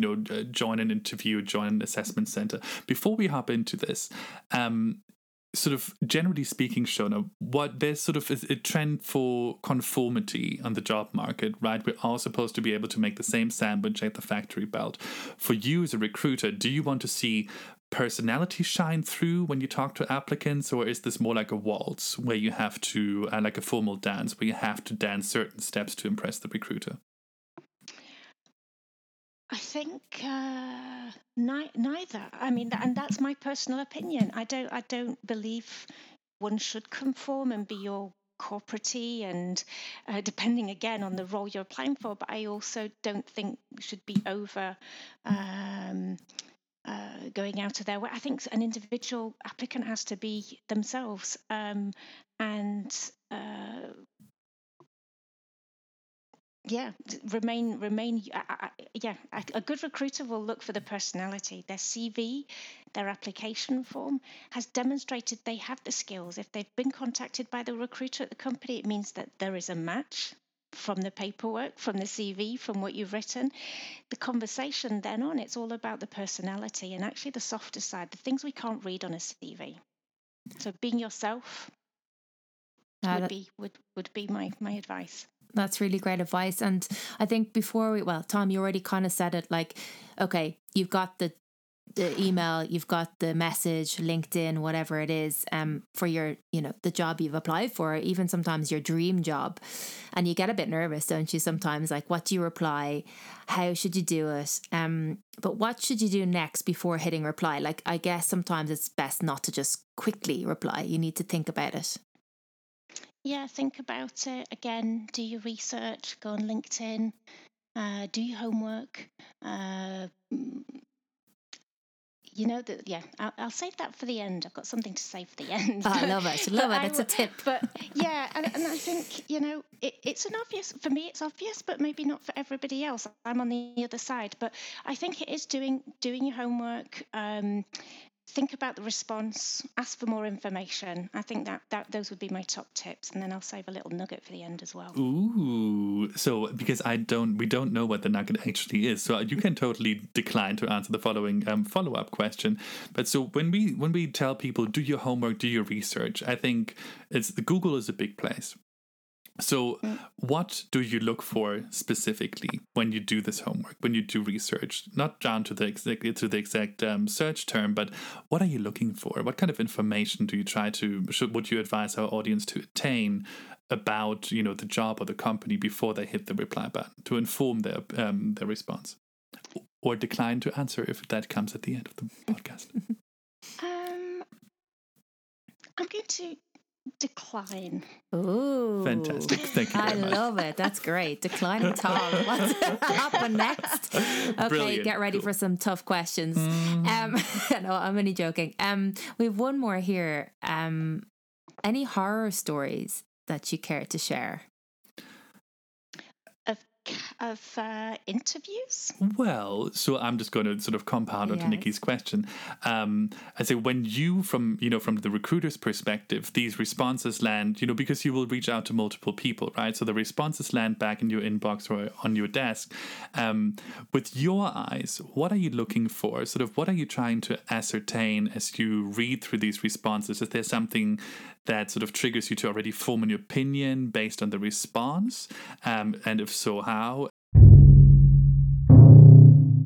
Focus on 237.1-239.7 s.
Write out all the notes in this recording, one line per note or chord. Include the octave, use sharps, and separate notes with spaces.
G1 C#2
A#2 D3 C4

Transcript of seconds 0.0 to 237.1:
know uh, join an interview join an assessment center before we hop into this um, sort of generally speaking, Shona, what there's sort of a, a, trend for conformity on the job market, right? We're all supposed to be able to make the same sandwich at the factory belt. For you as a recruiter, do you want to see personality shine through when you talk to applicants, or is this more like a waltz where you have to, uh, like a formal dance, where you have to dance certain steps to impress the recruiter? I think uh, ni- neither. I mean, and that's my personal opinion. I don't. I don't believe one should conform and be all corporatey and uh, depending again on the role you're applying for. But I also don't think should be over. Um, uh, going out of their way. I think an individual applicant has to be themselves um, and uh, yeah remain remain yeah a good recruiter will look for the personality their cv their application form has demonstrated they have the skills if they've been contacted by the recruiter at the company it means that there is a match from the paperwork from the cv from what you've written. The conversation then on it's all about the personality and actually the softer side the things we can't read on a cv so being yourself uh, would be would would be my my advice. That's really great advice. And I think before we, well, Tom, you already kind of said it like, okay, you've got the the email, you've got the message, LinkedIn, whatever it is, um, for your, you know, the job you've applied for, even sometimes your dream job. And you get a bit nervous, don't you? Sometimes, like, what do you reply? How should you do it? Um, but what should you do next before hitting reply? Like, I guess sometimes it's best not to just quickly reply. You need to think about it. Yeah, think about it. Again, do your research, go on LinkedIn, uh, do your homework. Uh, you know that yeah I'll, I'll, save that for the end. I've got something to say for the end. Oh, i love it. Love it. It's a tip. but yeah and, and i think you know it, it's an obvious for me it's obvious but maybe not for everybody else. I'm on the other side. But i think it is doing doing your homework um, think about the response, ask for more information. I think that, that those would be my top tips, and then I'll save a little nugget for the end as well. Ooh, so because I don't, we don't know what the nugget actually is, so you can totally decline to answer the following um, follow up question. But so when we when we tell people do your homework, do your research, I think it's Google is a big place. So, what do you look for specifically when you do this homework, when you do research? Not down to the exact to the exact um, search term, but what are you looking for? What kind of information do you try to? Should would you advise our audience to attain about you know the job or the company before they hit the reply button to inform their um, their response, or decline to answer if that comes at the end of the podcast? Um, I'm going to decline. Ooh. Fantastic. Thank you. I much. love it. That's great. Declining Tom. What's happen next? Okay, Brilliant. get ready cool. for some tough questions. Mm. Um, no, I'm only joking. Um, we have one more here. Um, any horror stories that you care to share? Of uh, interviews? Well, so I'm just going to sort of compound onto Yes. Nikki's question. Um, I say when you, from you know, from the recruiter's perspective, these responses land, you know, because you will reach out to multiple people, right? So the responses land back in your inbox or on your desk. Um, with your eyes, what are you looking for? Sort of, what are you trying to ascertain as you read through these responses? Is there something that sort of triggers you to already form an opinion based on the response? Um, and if so, how?